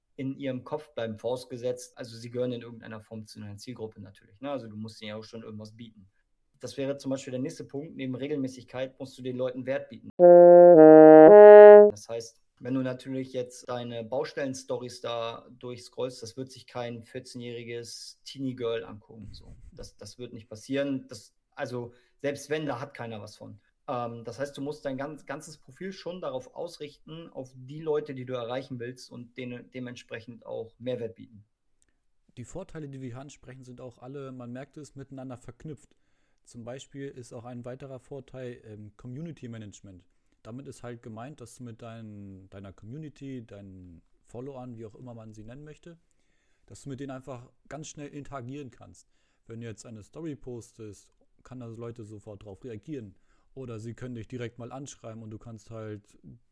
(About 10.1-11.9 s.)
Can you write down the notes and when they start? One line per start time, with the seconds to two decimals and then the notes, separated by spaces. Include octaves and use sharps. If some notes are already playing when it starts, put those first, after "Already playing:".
10.20 F3
10.75 D#3
11.29 G#3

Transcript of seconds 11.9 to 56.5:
Das heißt, wenn du natürlich jetzt deine Baustellen-Stories da durchscrollst, das wird sich kein 14-jähriges Teenie-Girl angucken. So. Das, das wird nicht passieren. Das, also selbst wenn, da hat keiner was von. Ähm, das heißt, du musst dein ganz, ganzes Profil schon darauf ausrichten, auf die Leute, die du erreichen willst und denen dementsprechend auch Mehrwert bieten. Die Vorteile, die wir hier ansprechen, sind auch alle, man merkt es, miteinander verknüpft. Zum Beispiel ist auch ein weiterer Vorteil ähm, Community Management. Damit ist halt gemeint, dass du mit dein, deiner Community, deinen Followern, wie auch immer man sie nennen möchte, dass du mit denen einfach ganz schnell interagieren kannst. Wenn du jetzt eine Story postest, kann das Leute sofort darauf reagieren. Oder sie können dich direkt mal anschreiben und du kannst halt